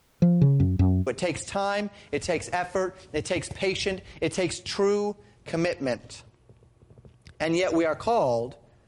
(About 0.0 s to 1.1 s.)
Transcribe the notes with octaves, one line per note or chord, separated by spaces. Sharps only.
F3
C#3
F#2
F#2